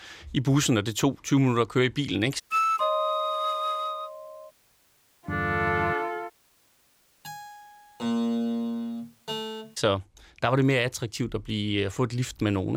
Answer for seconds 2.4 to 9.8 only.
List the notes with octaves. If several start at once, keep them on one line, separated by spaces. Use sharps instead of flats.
E6 E7
C#5 D#5 C6 D#6
E2 G2 D3 D4 F4 A4
G#5
A#2
A3